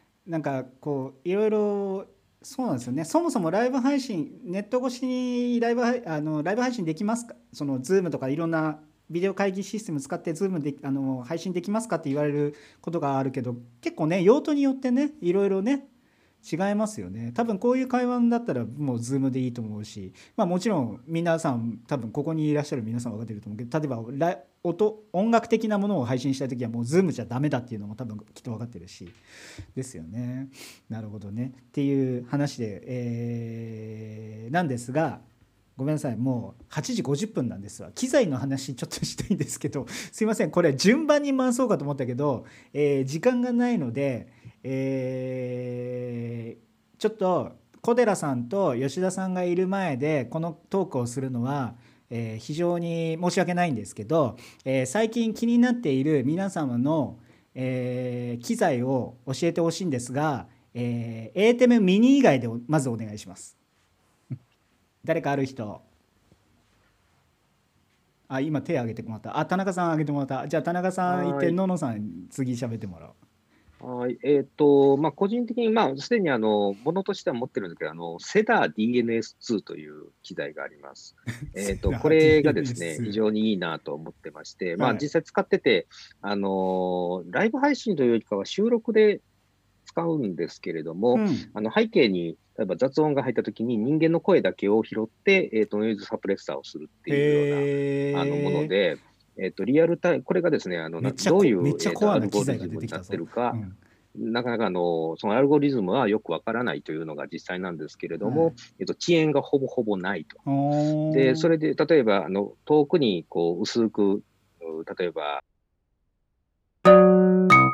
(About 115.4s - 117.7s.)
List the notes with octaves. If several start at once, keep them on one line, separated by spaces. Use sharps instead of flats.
F#3 D5 D#6
C2 D#6 C#7